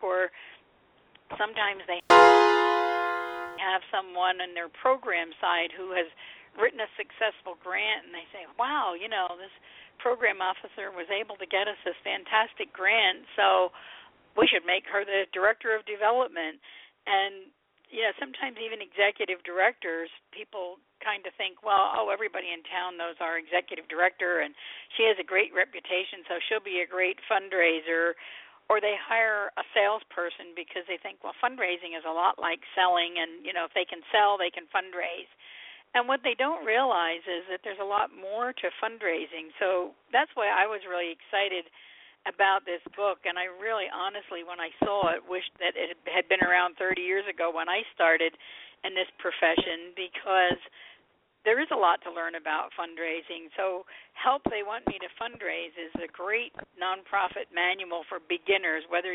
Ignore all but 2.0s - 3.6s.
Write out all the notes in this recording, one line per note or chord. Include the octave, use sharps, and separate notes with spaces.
F4 G#4 B4 F5 A#5 C6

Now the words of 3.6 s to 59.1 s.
have someone in their program side who has written a successful grant and they say, "Wow, you know, this program officer was able to get us this fantastic grant, so we should make her the director of development." And you know, sometimes even executive directors, people kind of think, well, oh, everybody in town knows our executive director, and she has a great reputation, so she'll be a great fundraiser. or they hire a salesperson because they think, well, fundraising is a lot like selling, and you know, if they can sell, they can fundraise. And what they don't realize is that there's a lot more to fundraising. So that's why I was really excited about this book and I really honestly when I saw it wished that it had been around 30 years ago when I started in this profession because there is a lot to learn about fundraising. So, Help They Want Me to Fundraise is a great nonprofit manual for beginners, whether